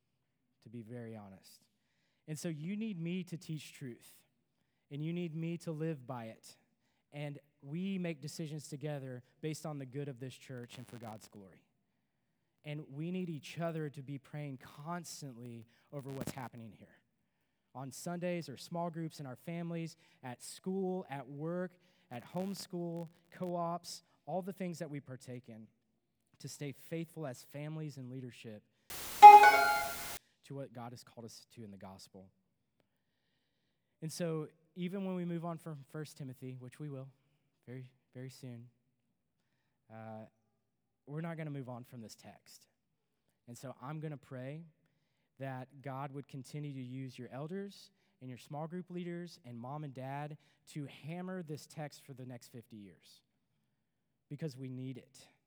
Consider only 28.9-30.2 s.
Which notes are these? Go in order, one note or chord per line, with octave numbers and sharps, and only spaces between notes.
G#4
G#4
F#5
F5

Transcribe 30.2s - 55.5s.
to what God has called us to in the gospel. And so, even when we move on from 1 Timothy, which we will very, very soon, uh, we're not going to move on from this text. And so, I'm going to pray that God would continue to use your elders and your small group leaders and mom and dad to hammer this text for the next 50 years because we need it.